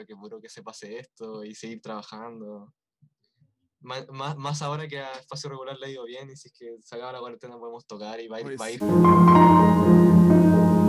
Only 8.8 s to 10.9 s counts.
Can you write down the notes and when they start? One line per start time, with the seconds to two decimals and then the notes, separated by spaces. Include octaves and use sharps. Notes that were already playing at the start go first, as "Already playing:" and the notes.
Already playing: G#3 D#4
8.89 F3
9.04 C6
9.13 F3
9.28 C6
9.35 D#4 A#5
9.59 G#3
9.83 F3
10.06 F3
10.30 D#4
10.54 G#3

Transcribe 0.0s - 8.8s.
que puro que se pase esto y seguir trabajando. Más, más, más ahora que a espacio regular le ha ido bien y si es que se acaba la cuarentena podemos tocar y va a ir, Oye, va a ir